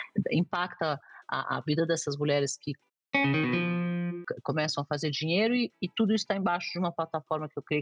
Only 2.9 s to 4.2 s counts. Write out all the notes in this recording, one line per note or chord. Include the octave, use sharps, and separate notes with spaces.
C#4
C#3
D#3
B2
F3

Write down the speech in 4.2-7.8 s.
começam a fazer dinheiro e, e tudo está embaixo de uma plataforma que eu creio